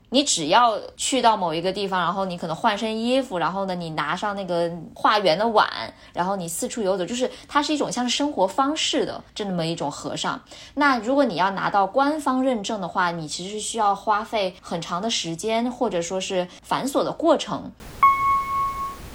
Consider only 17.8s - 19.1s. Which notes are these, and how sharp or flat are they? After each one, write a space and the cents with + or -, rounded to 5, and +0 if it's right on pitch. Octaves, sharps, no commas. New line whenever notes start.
C#6 -15